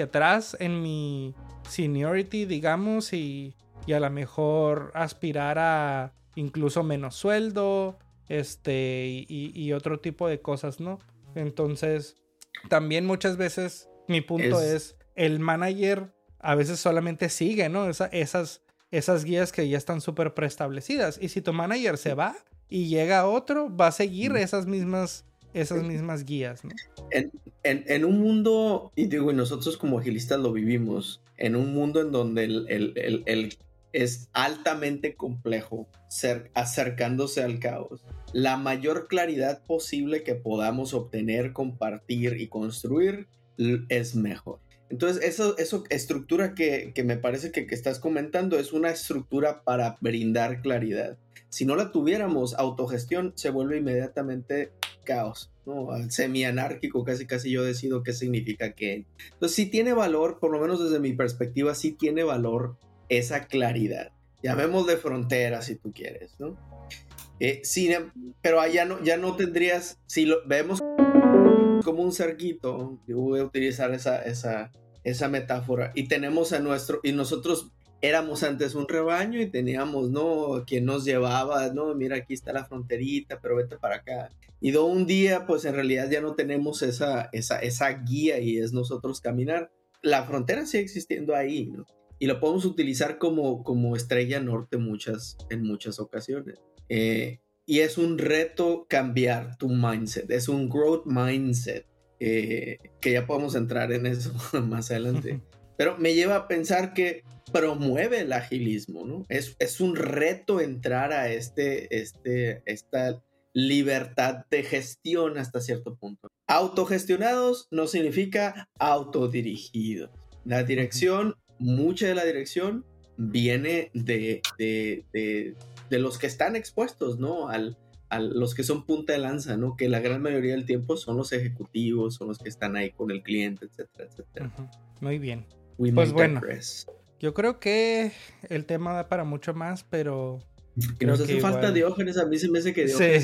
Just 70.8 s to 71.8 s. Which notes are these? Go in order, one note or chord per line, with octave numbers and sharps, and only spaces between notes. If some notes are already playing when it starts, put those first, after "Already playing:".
Already playing: D4
C#4
C#4
B3
G3
A3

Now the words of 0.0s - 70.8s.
atrás en mi seniority, digamos, y, y a lo mejor aspirar a incluso menos sueldo, este, y, otro tipo de cosas, ¿no? Entonces, también muchas veces mi punto es, el manager a veces solamente sigue, ¿no? esas, esas guías que ya están súper preestablecidas. Y si tu manager se va y llega otro, va a seguir esas mismas, esas mismas guías, ¿no? En, un mundo, y digo, y nosotros como agilistas lo vivimos, en un mundo en donde el, el es altamente complejo acercándose al caos. La mayor claridad posible que podamos obtener, compartir y construir es mejor. Entonces, eso, eso estructura que, me parece que, que, estás comentando es una estructura para brindar claridad. Si no la tuviéramos, autogestión se vuelve inmediatamente caos, ¿no? Semi-anárquico, casi casi yo decido qué significa qué. Entonces, si tiene valor, por lo menos desde mi perspectiva, sí tiene valor esa claridad. de frontera si tú quieres, ¿no? Eh, pero allá no, ya no tendrías, si lo vemos